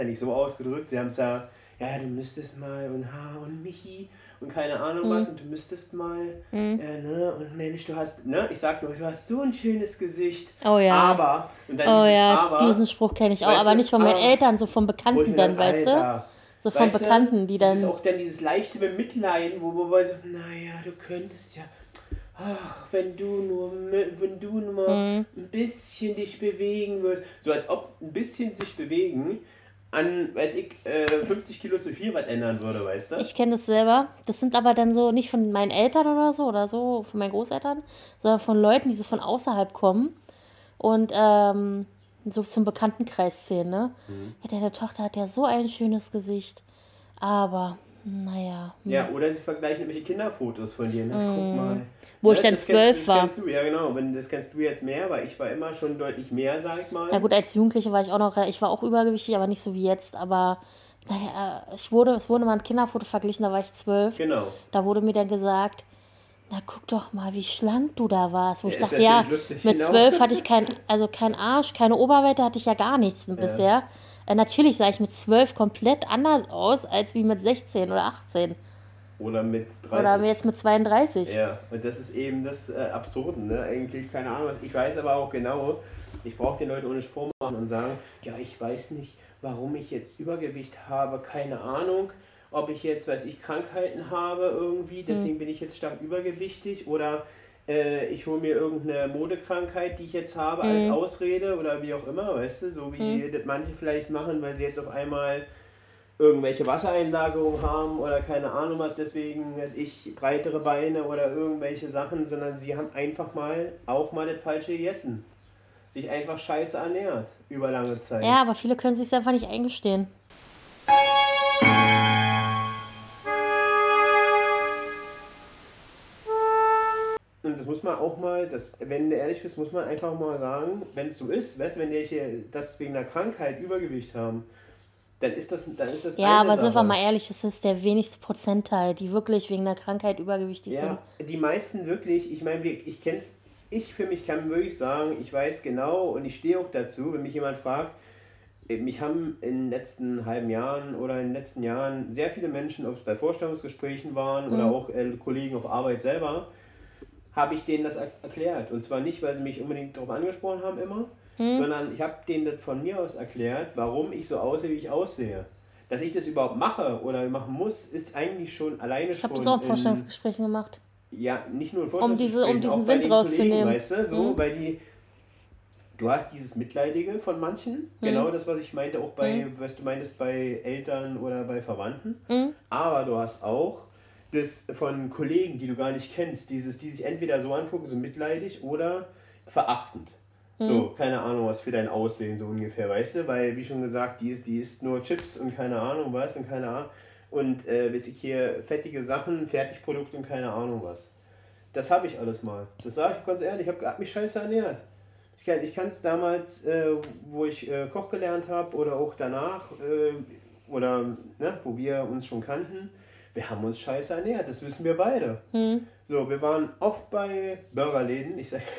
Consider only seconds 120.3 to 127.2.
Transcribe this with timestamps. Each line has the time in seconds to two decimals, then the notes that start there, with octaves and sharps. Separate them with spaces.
120.88 C#5 G#5 C#6
121.62 A2 G#5 G6 C#7
123.26 D4 G#4
126.28 A4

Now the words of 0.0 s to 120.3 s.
ja nicht so ausgedrückt, sie haben es ja, ja, du müsstest mal und Ha und Michi und keine Ahnung was und du müsstest mal, äh, ne, und Mensch, du hast, ne, ich sag nur, du hast so ein schönes Gesicht. Oh ja. Aber, und dann Oh dieses ja, Aber, diesen Spruch kenne ich auch, aber du, nicht von meinen aber- Eltern, so von Bekannten dann, dann, weißt du? Alter, So von weißt du, Bekannten, die Das ist dann. auch dann dieses leichte Bemitleiden, wo wo man so, naja, du könntest ja, ach, wenn du nur, wenn du nur mal Mhm. ein bisschen dich bewegen würdest. So als ob ein bisschen sich bewegen an, weiß ich, äh, 50 Kilo zu viel was ändern würde, weißt du? Ich kenne das selber. Das sind aber dann so nicht von meinen Eltern oder so oder so, von meinen Großeltern, sondern von Leuten, die so von außerhalb kommen und ähm, so zum Bekanntenkreis zählen. Ne? Mhm. Ja, deine Tochter hat ja so ein schönes Gesicht, aber naja. hm. Ja, oder sie vergleichen irgendwelche Kinderfotos von dir. Ne? Guck mal. Wo ich dann das kennst- zwölf das war. Kennst du, ja, genau. Wenn, das kennst du jetzt mehr, weil ich war immer schon deutlich mehr, sag ich mal. Na gut, als Jugendliche war ich auch noch, ich war auch übergewichtig, aber nicht so wie jetzt. Aber naja, ich wurde, es wurde mal ein Kinderfoto verglichen, da war ich zwölf. Genau. Da wurde mir dann gesagt, na guck doch mal, wie schlank du da warst. Wo ich ist dachte, ja, lustig, mit genau. zwölf hatte ich kein, also kein Arsch, keine Oberweite hatte ich ja gar nichts bisher. Äh, natürlich sah ich mit zwölf komplett anders aus, als wie mit 16 oder 18. Oder mit 30. Oder jetzt mit 32. Ja, und das ist eben das äh, Absurden, ne? Eigentlich, keine Ahnung. Ich weiß aber auch genau, ich brauche den Leuten auch nicht vormachen und sagen, ja, ich weiß nicht, warum ich jetzt Übergewicht habe, keine Ahnung. Ob ich jetzt, weiß ich, Krankheiten habe irgendwie, deswegen bin ich jetzt stark übergewichtig oder äh, ich hole mir irgendeine Modekrankheit, die ich jetzt habe, als Ausrede oder wie auch immer, weißt du, so wie das manche vielleicht machen, weil sie jetzt auf einmal irgendwelche Wassereinlagerungen haben oder keine Ahnung was, deswegen, weiß ich, breitere Beine oder irgendwelche Sachen, sondern sie haben einfach mal auch mal das Falsche gegessen. Sich einfach scheiße ernährt über lange Zeit. Ja, aber viele können sich einfach nicht eingestehen.